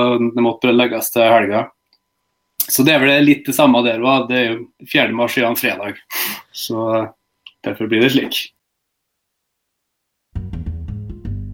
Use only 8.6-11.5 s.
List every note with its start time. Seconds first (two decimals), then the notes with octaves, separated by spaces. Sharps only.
10.35 F#2
10.53 E2
10.66 E2
10.88 G#2
11.09 F4
11.25 G1